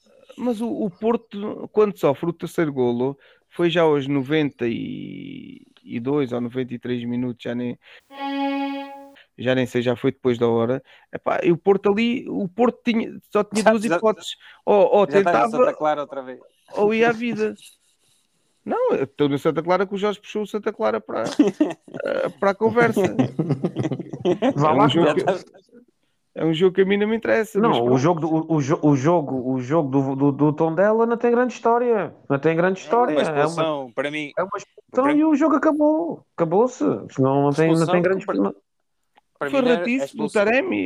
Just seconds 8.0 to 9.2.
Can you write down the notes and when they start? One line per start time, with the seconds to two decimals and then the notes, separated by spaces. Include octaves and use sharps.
8.15 C#4